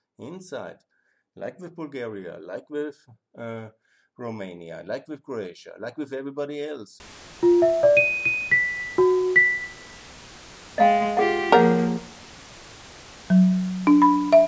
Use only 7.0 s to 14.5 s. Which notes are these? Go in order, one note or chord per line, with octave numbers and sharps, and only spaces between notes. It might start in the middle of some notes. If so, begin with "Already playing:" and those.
F4
E5
D5
D#7
D#7
B6
F#4
B6
G#3 D#5 F5 G5
F4 G4 G#4 F#5
F3 A#3 G#4 A#4 C#5 F#5
F#3
D4
B5
E5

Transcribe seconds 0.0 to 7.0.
inside, like with Bulgaria, like with. Uh, Romania, like with Croatia, like with everybody else.